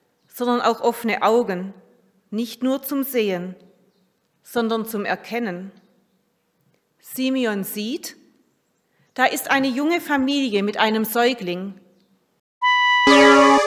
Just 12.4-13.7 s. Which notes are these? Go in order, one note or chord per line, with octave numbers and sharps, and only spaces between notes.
B5
C#4 G#4 D5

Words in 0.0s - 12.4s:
sondern auch offene Augen, nicht nur zum Sehen, sondern zum Erkennen. Simeon sieht, da ist eine junge Familie mit einem Säugling.